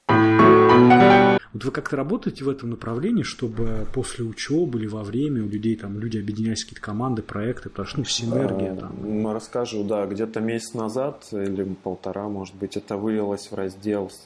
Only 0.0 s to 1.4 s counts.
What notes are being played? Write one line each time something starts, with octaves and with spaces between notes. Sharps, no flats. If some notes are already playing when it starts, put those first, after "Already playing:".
A2 B5
F#3 A3 C#6
B2 B5
F#5
G3
G5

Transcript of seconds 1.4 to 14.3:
Вот вы как-то работаете в этом направлении, чтобы после учебы или во время у людей там люди объединялись какие-то команды, проекты, потому что ну, синергия там. Ну, расскажу, да, где-то месяц назад или полтора, может быть, это вылилось в раздел